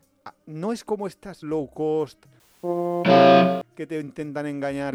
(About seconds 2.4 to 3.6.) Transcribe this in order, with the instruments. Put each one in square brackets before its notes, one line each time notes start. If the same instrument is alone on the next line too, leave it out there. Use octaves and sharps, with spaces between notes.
[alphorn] F3
[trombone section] C3 E4 A4 [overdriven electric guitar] F#3 F5 [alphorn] C#5